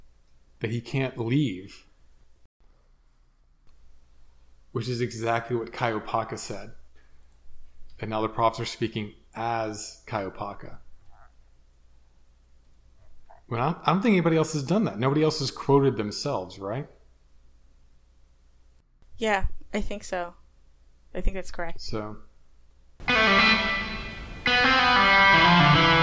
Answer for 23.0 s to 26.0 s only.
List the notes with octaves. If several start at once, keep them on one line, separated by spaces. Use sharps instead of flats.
B3
A3
G3
A3
B3
C4
B3
G3
E3
F3
D3
E3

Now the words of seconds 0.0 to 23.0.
That he can't leave. Which is exactly what Kai Opaka said. And now the prophets are speaking as Kai Opaka. Well, I don't- think anybody else has done that. Nobody else has quoted themselves, right? Yeah, I think so. I think that's correct. So,